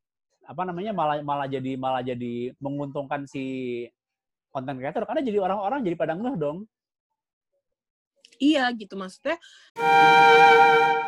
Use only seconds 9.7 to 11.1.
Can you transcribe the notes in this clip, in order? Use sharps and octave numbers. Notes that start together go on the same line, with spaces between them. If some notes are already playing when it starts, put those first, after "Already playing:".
A#4 G5